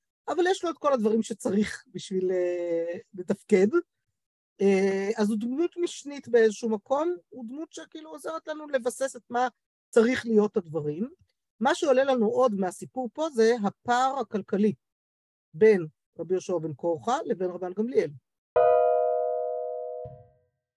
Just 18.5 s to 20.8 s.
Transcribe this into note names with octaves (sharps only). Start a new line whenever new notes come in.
B4 D#5 F5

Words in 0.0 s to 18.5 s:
אבל יש לו את כל הדברים שצריך בשביל uh, לתפקד. Uh, אז הוא דמות משנית באיזשהו מקום, הוא דמות שכאילו עוזרת לנו לבסס את מה צריך להיות הדברים. מה שעולה לנו עוד מהסיפור פה זה הפער הכלכלי בין רבי יהושע בן קורחה לבין רבן גמליאל.